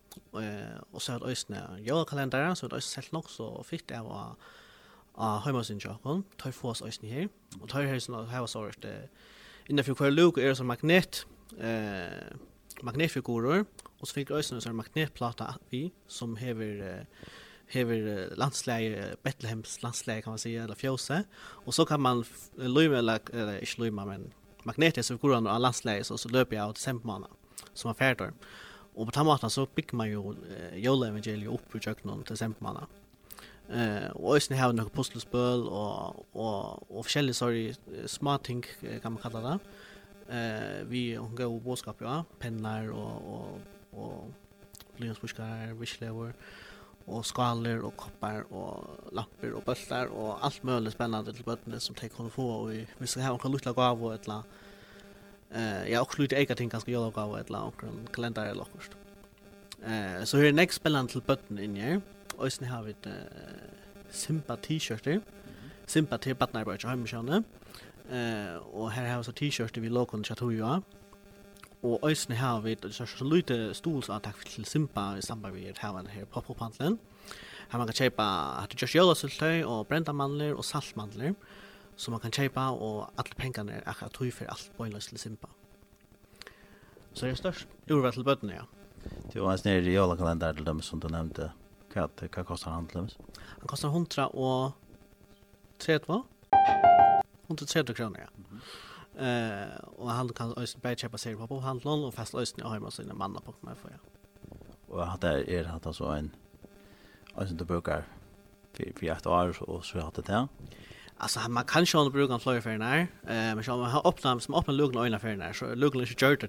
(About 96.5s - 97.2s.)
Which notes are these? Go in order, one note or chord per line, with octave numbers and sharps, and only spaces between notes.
G5
G5
F5
G5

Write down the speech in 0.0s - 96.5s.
Eh og så er øysna jólakalendara så er selt nok så fitt er og a heimasin jakon tøy fos øysna her. Og tøy her sum hava så rett innan for kvar luk er som magnet eh magnetfigurer og så fikk øysna så magnetplata vi som hever hever landsläge Betlehems landsläge kan man säga eller fjose. Og så kan man lymma eller, eller inte men magnetisk över kurvan och landslaget så, så löper jag åt Sempmana som har färdor. Och på den måten så bygger man ju eh, Jola upp ur köknen till Sempmana. Eh och ösn har några pusselspel och och och olika sorry små ting kan man kalla det. Eh vi har går och boskap ja, pennar och och och blyantspuskar, vislever og skaler og koppar og lampor og bøltar og alt mulig spennende til bøttene som de kunne få og vi skal ha noen lutla gav og et etla eh, ja, også lutla ega ting ganske jolla gav og et etla noen kalender eller okkurst eh, så her er nek spennende til bøttene inni her. Og sen har vi et uh, Simba t-shirter Simba til Batnarbrøy og Heimisjane eh, og her har vi så t-shirter vi låkon tjattuja og Og øysene har vi et så lite stolsantag til Simba i samband med her han her pop-up-handelen. Her man kan kjøpe at det gjørs jølasøltøy og brenda mandler og saltmandler som man kan kjøpe, og alle pengene er akkurat tog for alt bøynløs til Simba. Så det er størst urvel til bøttene, ja. Det var en snedig jølakalender til dem som du nevnte. Hva, hva koster han til dem? Han koster 30,